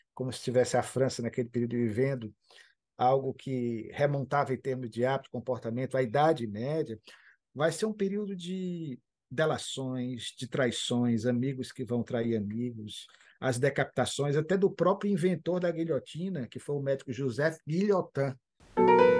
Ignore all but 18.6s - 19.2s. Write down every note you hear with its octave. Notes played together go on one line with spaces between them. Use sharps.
B2 F#3 A4
A#4
B4